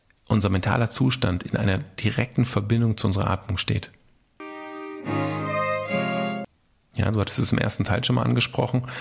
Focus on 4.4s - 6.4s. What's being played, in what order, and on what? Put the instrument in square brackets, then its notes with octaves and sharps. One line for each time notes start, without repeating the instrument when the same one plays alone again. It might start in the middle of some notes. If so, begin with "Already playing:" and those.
Already playing: [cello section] D#4 G4
G#2 D#3 G#3 C#4 F4
C5 D#5
C3 F3 G#3 C#5 F5